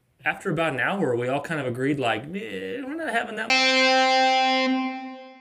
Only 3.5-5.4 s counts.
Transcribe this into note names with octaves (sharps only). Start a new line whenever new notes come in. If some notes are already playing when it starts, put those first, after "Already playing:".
Already playing: C4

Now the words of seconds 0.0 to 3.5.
after about an hour, we all kind of agreed like "Eh, we're not having that